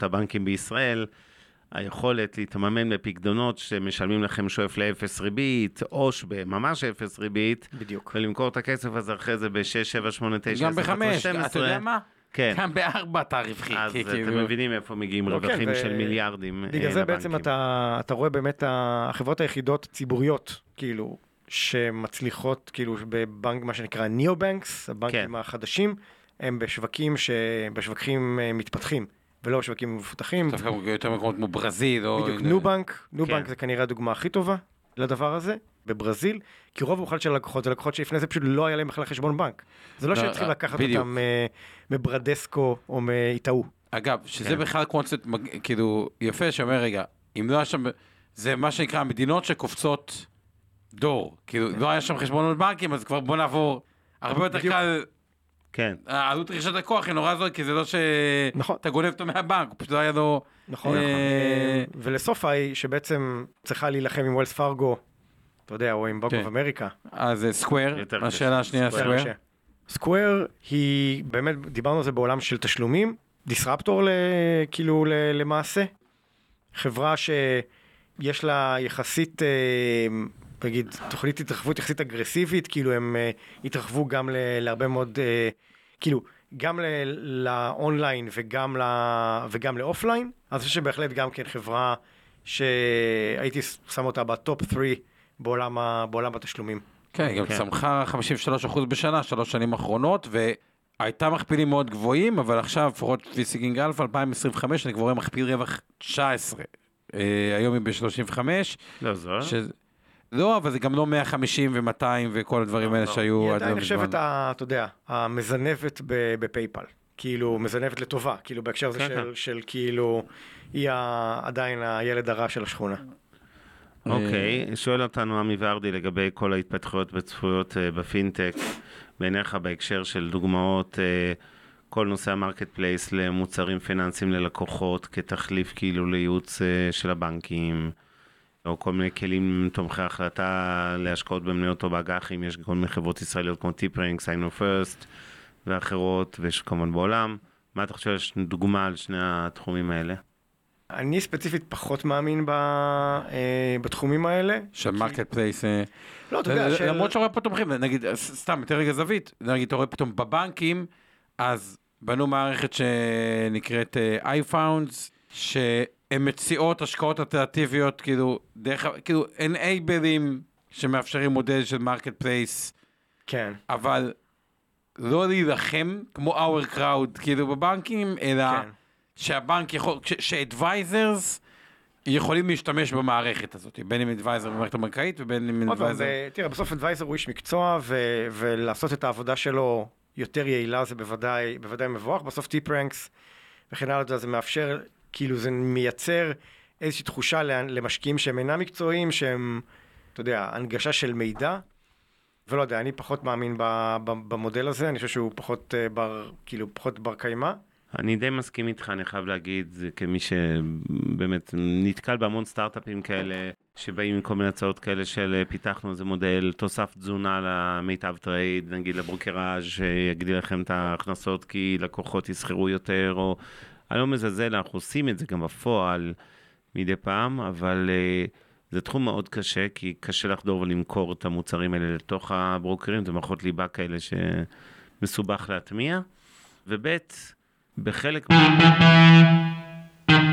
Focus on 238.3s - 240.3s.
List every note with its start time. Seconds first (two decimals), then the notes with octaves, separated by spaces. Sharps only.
238.31 E3
238.39 D#3
238.60 E3
238.81 E3
240.09 D#3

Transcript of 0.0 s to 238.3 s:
הבנקים בישראל, היכולת להתממן בפקדונות שמשלמים לכם שואף לאפס ריבית, או שממש אפס ריבית, בדיוק. ולמכור את הכסף הזה אחרי זה ב-6, 7, 8, 9, גם בחמש אתה יודע מה? כן. גם בארבע אתה רווחי. אז כי אתם כאילו- מבינים איפה מגיעים לא, כן, רווחים ו- של מיליארדים אה, בגלל זה בעצם לבנקים. אתה, אתה רואה באמת החברות היחידות ציבוריות, כאילו, שמצליחות, כאילו, בבנק, מה שנקרא ניאו-בנקס, הבנקים כן. החדשים, הם בשווקים, ש... בשווקים אה, מתפתחים, ולא בשווקים מפותחים. דווקא יותר מקומות כמו ברזיל או... בדיוק, ניו-בנק, ניו-בנק כן. זה כנראה הדוגמה הכי טובה לדבר הזה, בברזיל, כי רוב המוחלט של הלקוחות זה לקוחות שלפני זה פשוט לא היה להם בכלל חשבון בנק. זה לא לא, שהם צריכים אה, לקחת. אותם אה, מברדסקו או מאיטאו. אגב, שזה כן. בכלל קונספט כאילו יפה שאומר רגע, אם לא היה שם, זה מה שנקרא המדינות שקופצות דור, כאילו לא היה שם חשבונות בנקים אז כבר בוא נעבור, הרבה יותר. קל, כן, העלות רכישת הלקוח היא נורא זול כי זה לא נכון. שאתה גונב אותו מהבנק, פשוט לא היה לו, נכון, אה, נכון. ול SoFi שבעצם צריכה להילחם עם וולס פארגו, אתה יודע, או עם בנק. אוף אמריקה. אז סקוואר, יותר קשה. השאלה השנייה Square. סקוואר, סקוואר היא באמת דיברנו על זה בעולם של תשלומים disruptor ל, כאילו ל, למעשה חברה שיש לה יחסית אה, נגיד תוכנית התרחבות יחסית אגרסיבית כאילו הם אה, התרחבו גם ל, להרבה מאוד אה, כאילו גם ל, לאונליין וגם, ל, וגם לאופליין אז אני חושב שבהחלט גם כן חברה שהייתי שם אותה ב top 3 בעולם, ה, בעולם התשלומים. כן, היא גם כן. צמחה 53% בשנה, שלוש שנים אחרונות, והייתה מכפילים מאוד גבוהים, אבל עכשיו, לפחות לפי סיקינג אלפא 2025, אני כבר רואה מכפיל רווח 19. אה, היום היא ב-35. לא זו. לא, אבל זה גם לא 150 ו-200 וכל הדברים האלה לא. שהיו היא עד עדיין לא נחשבת, מזמן. ה- אתה יודע, המזנבת בפייפל. כאילו, מזנבת לטובה, כאילו בהקשר הזה כן, של, כן. של כאילו, היא עדיין הילד הרע של השכונה. אוקיי, שואל אותנו עמי ורדי לגבי כל ההתפתחויות הצפויות אה, בפינטק, בעיניך בהקשר של דוגמאות, אה, כל נושא ה marketplace למוצרים פיננסיים ללקוחות כתחליף כאילו לייעוץ אה, של הבנקים, או כל מיני כלים תומכי החלטה להשקעות במניות או באג"חים, יש כל מיני חברות ישראליות כמו TipRanks, I Know First ואחרות, ויש כמובן בעולם. מה אתה חושב, יש דוגמה על שני התחומים האלה? אני ספציפית פחות מאמין ב, אה, בתחומים האלה. של marketplace. אה, לא, אתה יודע, של... למרות שאתה רואה פה תומכים, נגיד, ס- סתם, יותר רגע זווית, נגיד, אתה רואה פתאום בבנקים, אז בנו מערכת שנקראת אה, iFunds, שהן מציעות השקעות אלטרנטיביות, כאילו, דרך, כאילו, enabler ים שמאפשרים מודל של marketplace, כן, אבל לא להילחם כמו our crowd, כאילו, בבנקים, אלא כן. שהבנק יכול, ש-advisors יכולים להשתמש במערכת הזאת, בין אם advisor במערכת הבנקאית ובין אם advisor... זה- תראה, בסוף אדוויזר הוא איש מקצוע, ו- ולעשות את העבודה שלו יותר יעילה זה בוודאי, בוודאי מבורך. בסוף טיפ רנקס וכן הלאה, זה מאפשר, כאילו זה מייצר איזושהי תחושה למשקיעים שהם אינם מקצועיים, שהם, אתה יודע, הנגשה של מידע. ולא יודע, אני פחות מאמין במודל הזה, אני חושב שהוא פחות אה, בר, כאילו, פחות בר קיימא. אני די מסכים איתך, אני חייב להגיד, כמי שבאמת נתקל בהמון סטארט-אפים כאלה, שבאים עם כל מיני הצעות כאלה של אה, פיתחנו איזה מודל, תוסף תזונה למיטב טרייד, נגיד ל brokerage שיגדיל לכם את ההכנסות כי לקוחות יסחרו יותר, או אני לא מזלזל, אנחנו עושים את זה גם בפועל מדי פעם, אבל אה, זה תחום מאוד קשה, כי קשה לחדור ולמכור את המוצרים האלה לתוך הברוקרים, זה מערכות ליבה כאלה שמסובך להטמיע. וב', בחלק